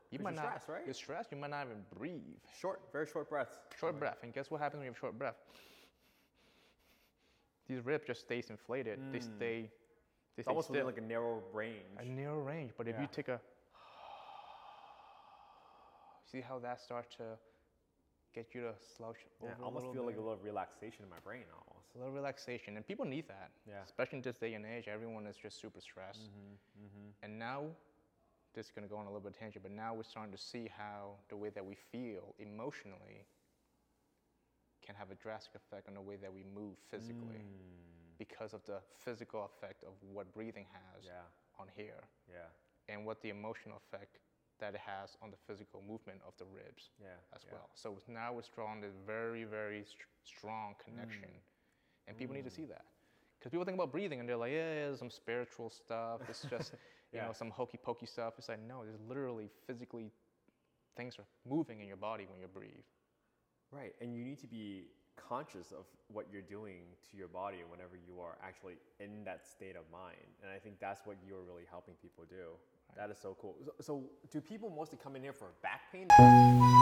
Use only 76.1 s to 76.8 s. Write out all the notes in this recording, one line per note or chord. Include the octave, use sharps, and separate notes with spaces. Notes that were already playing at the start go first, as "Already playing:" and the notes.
Already playing: G#5
B2
B5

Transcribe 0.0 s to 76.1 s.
You 'Cause might you're not. stressed, right? You're stressed. You might not even breathe. Short, very short breaths. Short breath. And guess what happens when you have short breath? These ribs just stays inflated. They hmm. stay. They It's stay almost within still. like a narrow range. a narrow range. But if you take a, see how that starts to get you to slouch over Yeah, I almost feel like a little relaxation in my brain almost. a little relaxation, and people need that. Yeah. Especially in this day and age, everyone is just super stressed. Mm-hmm, And now, this is going to go on a little bit of tangent, but now we're starting to see how the way that we feel emotionally can have a drastic effect on the way that we move physically Mm. because of the physical effect of what breathing has Yeah. on here Yeah. and what the emotional effect that it has on the physical movement of the ribs Yeah, as yeah. well. So now it's drawing this very, very st- strong connection, mm. and people need to mm. see that. Because people think about breathing and they're like, yeah, yeah, some spiritual stuff. It's just, you know, some hokey pokey stuff. It's like, no, there's literally physically things are moving in your body when you breathe. Right, and you need to be conscious of what you're doing to your body whenever you are actually in that state of mind. And I think that's what you're really helping people do. That is so cool. So, so do people mostly come in here for back pain?